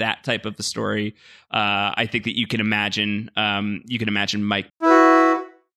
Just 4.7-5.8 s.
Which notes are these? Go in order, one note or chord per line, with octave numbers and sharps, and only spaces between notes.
E4 F#4 B4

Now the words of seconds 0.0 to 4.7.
that type of the story uh i think that you can imagine um you can imagine mike